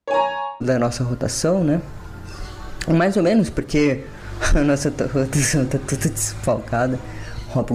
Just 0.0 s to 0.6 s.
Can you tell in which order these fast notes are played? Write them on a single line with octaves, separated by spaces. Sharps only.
C#5 G#5 A#5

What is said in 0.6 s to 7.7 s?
da nossa rotação, né? Mais ou menos, porque a nossa rotação tá toda desfalcada. Rob